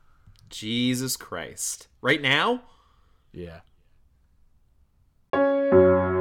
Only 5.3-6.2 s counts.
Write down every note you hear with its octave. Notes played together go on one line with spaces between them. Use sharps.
C#4 C#5
F#2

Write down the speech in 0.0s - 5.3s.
Jesus Christ. Right now, Yeah,